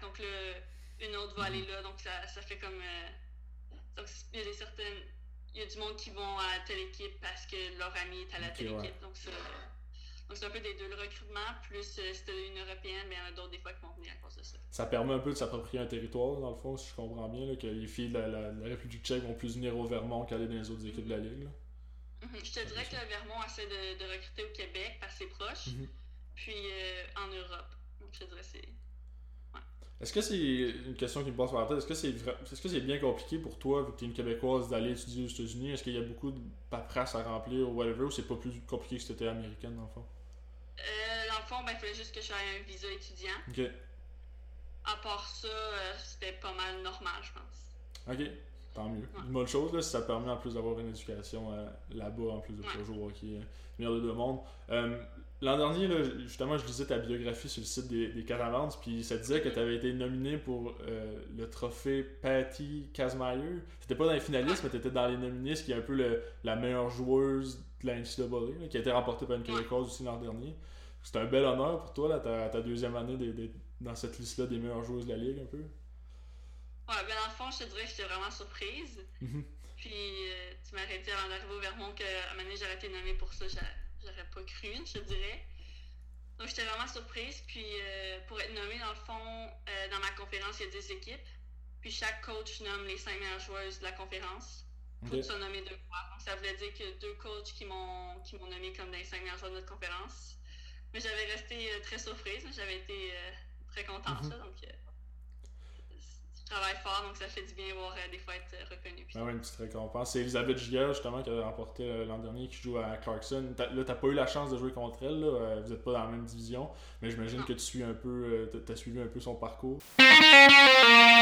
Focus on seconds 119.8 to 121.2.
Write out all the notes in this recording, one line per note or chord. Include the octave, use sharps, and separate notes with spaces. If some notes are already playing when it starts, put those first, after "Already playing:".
C4
D#4
D#4
C#4
C#4
C4
A#3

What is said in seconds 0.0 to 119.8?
Donc là, une autre va aller là. Donc ça, ça fait comme. donc il y a des certaines. Il y a du monde qui vont à telle équipe parce que leur ami est à la telle équipe. Donc ça. Donc, c'est un peu des deux, le recrutement, plus euh, c'était une européenne, mais il y en a d'autres des fois qui vont venir à cause de ça. Ça permet un peu de s'approprier un territoire, dans le fond, si je comprends bien, là, que les filles de la, République tchèque vont plus venir au Vermont qu'aller dans les autres équipes de la Ligue. Mhm. Je te dirais que le Vermont essaie de, de recruter au Québec parce que c'est proche, mhm. puis euh, en Europe. Donc, je te dirais c'est. Est-ce que c'est une question qui me passe par la tête? Est-ce que c'est est-ce que c'est bien compliqué pour toi, vu que tu es une Québécoise, d'aller étudier aux États-Unis? Est-ce qu'il y a beaucoup de paperasse à remplir ou whatever, ou c'est pas plus compliqué que si tu étais américaine, dans le fond? Euh, dans le fond, ben, il fallait juste que j'aie un visa étudiant. OK. À part ça, euh, c'était pas mal normal, je pense. OK. Tant mieux. Une bonne chose, là, si ça permet en plus d'avoir une éducation euh, là-bas, en plus de pouvoir jouer au hockey, euh, meilleur de deux mondes. L'an dernier, là, justement, je lisais ta biographie sur le site des, des Caravans, puis ça disait que tu avais été nominé pour le trophée Patty Kazmaier. C'était pas dans les finalistes, mais tu étais dans les nominés, ce qui est un peu le, la meilleure joueuse de la NCAA, qui a été remportée par une Québécoise aussi l'an dernier. C'est un bel honneur pour toi, là, ta, ta deuxième année d'être dans cette liste-là des meilleures joueuses de la Ligue, un peu. Ouais, ben dans le fond, je te dirais que j'étais vraiment surprise. Mhm. Puis euh, tu m'aurais dit avant d'arriver au Vermont qu'à un moment donné, j'aurais été nommée pour ça, j'aurais pas cru, je te dirais. Donc j'étais vraiment surprise. Puis euh, pour être nommée, dans le fond, euh, dans ma conférence, il y a 10 équipes. Puis chaque coach nomme les 5 meilleures joueuses de la conférence. Pour se nommer deux fois. Donc ça voulait dire que deux coachs qui m'ont nommé comme les 5 meilleures joueuses de notre conférence. Mais j'avais resté très surprise, j'avais été très contente. Mhm. ça, donc travaille fort, donc ça fait du bien voir euh, des fois être reconnu. Ah ouais, une petite récompense. C'est Elisabeth Giguère, justement, qui a remporté euh, l'an dernier, qui joue à Clarkson. Là, t'as pas eu la chance de jouer contre elle, là. Euh, vous êtes pas dans la même division, mais j'imagine que tu suis un peu, t'as suivi un peu son parcours.